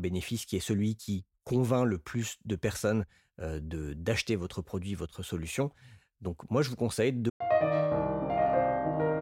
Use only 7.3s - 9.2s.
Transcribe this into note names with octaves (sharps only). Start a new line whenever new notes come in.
F5
D#5
D#3 D5
C2
C3
F5
D#5
D5
C3 C5
D#3
A#4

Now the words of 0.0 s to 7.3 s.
bénéfice qui est celui qui convainc le plus de personnes euh, d'acheter votre produit, votre solution. Donc moi je vous conseille de